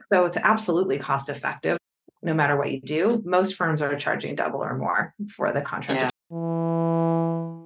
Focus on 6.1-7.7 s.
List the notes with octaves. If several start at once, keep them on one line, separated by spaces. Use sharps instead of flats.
E3